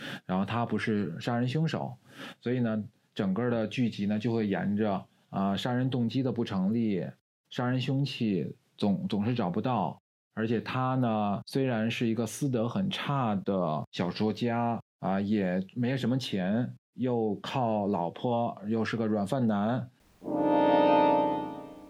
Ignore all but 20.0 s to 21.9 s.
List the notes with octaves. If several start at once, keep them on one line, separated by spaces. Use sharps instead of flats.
F2 C#3 G3 A#3 D4 D#4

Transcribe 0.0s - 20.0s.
然后他不是杀人凶手？所以呢，整个的剧集呢就会沿着啊杀人动机的不成立，杀人凶器总总是找不到，而且他呢虽然是一个私德很差的小说家啊，也没什么钱，又靠老婆，又是个软饭男。